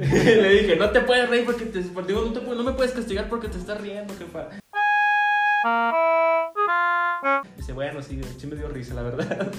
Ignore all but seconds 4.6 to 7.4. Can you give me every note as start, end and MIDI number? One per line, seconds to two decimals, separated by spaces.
4.75 5.63 80
5.64 5.87 58
5.91 6.44 64
6.56 6.65 68
6.68 7.18 65
7.24 7.35 61